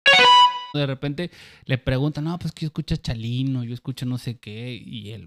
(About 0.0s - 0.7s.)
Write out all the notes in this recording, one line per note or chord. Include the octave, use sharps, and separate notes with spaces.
C#5
F#5
B4
B5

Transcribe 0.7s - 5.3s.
De repente le preguntan, no, pues que yo escucho a Chalino, yo escucho no sé qué, y